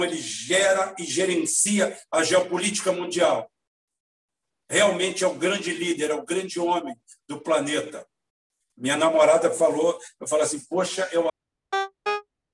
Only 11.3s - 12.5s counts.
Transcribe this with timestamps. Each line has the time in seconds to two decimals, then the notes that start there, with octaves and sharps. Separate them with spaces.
11.73 G4
12.06 G#4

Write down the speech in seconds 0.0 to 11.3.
ele gera e gerencia a geopolítica mundial. Realmente é o grande líder, é o grande homem do planeta. Minha namorada falou, eu falei assim, poxa, eu